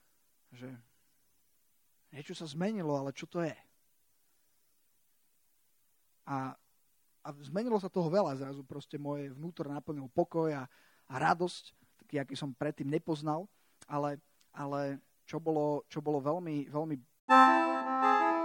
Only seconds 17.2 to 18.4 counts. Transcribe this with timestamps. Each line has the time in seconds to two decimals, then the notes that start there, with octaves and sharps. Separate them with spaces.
17.30 C4 A5
17.47 E4
17.66 C4
17.85 C4
18.02 G#4 A5
18.20 E4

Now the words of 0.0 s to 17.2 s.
že niečo sa zmenilo, ale čo to je? A, a zmenilo sa toho veľa zrazu, proste moje vnútor naplnil pokoj a, a radosť, taký, aký som predtým nepoznal, ale, ale čo bolo, čo bolo veľmi, veľmi